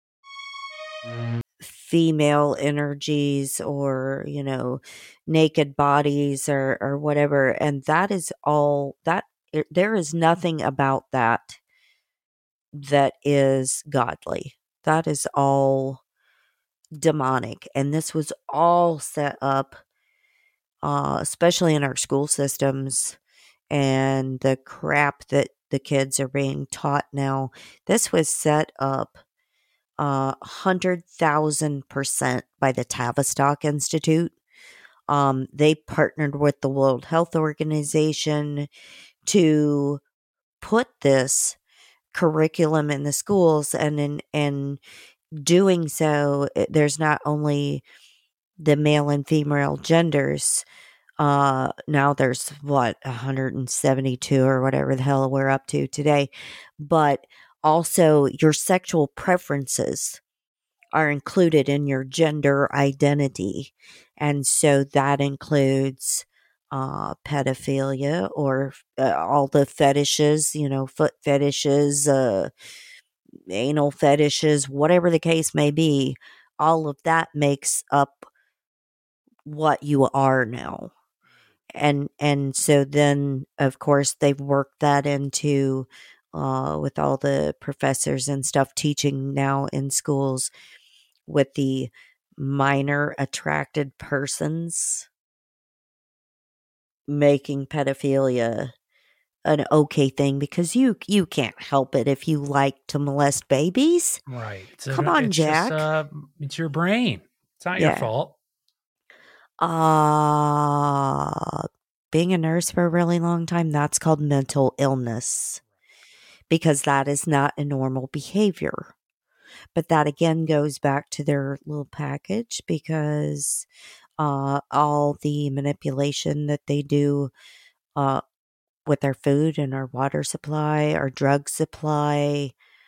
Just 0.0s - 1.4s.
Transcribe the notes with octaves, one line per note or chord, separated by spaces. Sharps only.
C#6
D#5
A#2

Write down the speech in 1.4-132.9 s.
female energies or you know naked bodies or or whatever. And that is all that it, there is nothing about that that is godly that is all demonic and this was all set up uh especially in our school systems and the crap that the kids are being taught now this was set up uh, 100,000% by the Tavistock Institute. Um, they partnered with the World Health Organization to put this curriculum in the schools and in, and doing so, there's not only the male and female genders, uh, now there's what, 172 or whatever the hell we're up to today, but also your sexual preferences are included in your gender identity. And so that includes uh, pedophilia or uh, all the fetishes, you know, foot fetishes, uh, anal fetishes, whatever the case may be. All of that makes up what you are now. And and so then of course they've worked that into uh, with all the professors and stuff teaching now in schools with the minor attracted persons making pedophilia an okay thing because you you can't help it if you like to molest babies. Right. It's Come on, it's just, Jack. uh, it's your brain. It's not your fault. Uh being a nurse for a really long time that's called mental illness because that is not a normal behavior. But that again goes back to their little package because uh, all the manipulation that they do uh, with our food and our water supply, our drug supply,